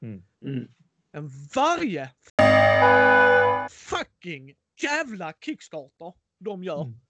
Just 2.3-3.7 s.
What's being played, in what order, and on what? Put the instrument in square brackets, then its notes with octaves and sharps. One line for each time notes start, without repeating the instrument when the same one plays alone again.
[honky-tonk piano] G#1 [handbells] D#5
[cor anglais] B4 [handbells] G#5